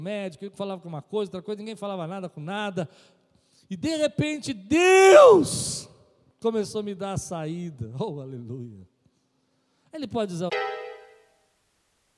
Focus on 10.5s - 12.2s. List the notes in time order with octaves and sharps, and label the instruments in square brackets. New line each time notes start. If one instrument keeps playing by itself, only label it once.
[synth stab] G#4 A4 B4 D#5 E5 G5